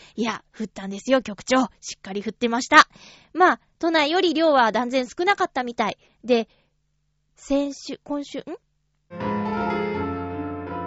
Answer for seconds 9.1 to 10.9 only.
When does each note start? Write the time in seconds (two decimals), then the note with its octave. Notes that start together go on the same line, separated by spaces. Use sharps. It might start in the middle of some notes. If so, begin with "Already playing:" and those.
Already playing: G#2 F3 C5
9.20 G#2 B4
9.45 A4
9.53 A#4
9.57 F3 A4
9.70 G#4
9.94 F#2 A4
10.30 D3
10.66 F3 B4